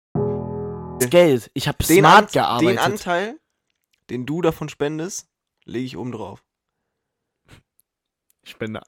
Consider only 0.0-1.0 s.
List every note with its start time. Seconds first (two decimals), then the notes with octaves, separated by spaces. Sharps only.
0.15 E2 B2 G#3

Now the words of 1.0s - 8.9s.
ist Geld. Ich habe den, smart An- gearbeitet. den Anteil, den du davon spendest, lege ich oben drauf. ich spende